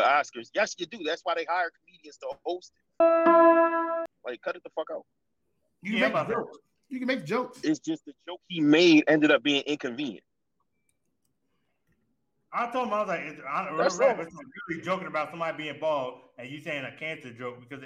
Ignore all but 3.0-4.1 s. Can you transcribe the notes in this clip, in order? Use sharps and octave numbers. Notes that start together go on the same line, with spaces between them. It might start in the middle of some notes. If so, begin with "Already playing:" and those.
Already playing: E4 E5
E4 E5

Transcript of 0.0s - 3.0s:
Oscars." Yes, you do. That's why they hire comedians to host it.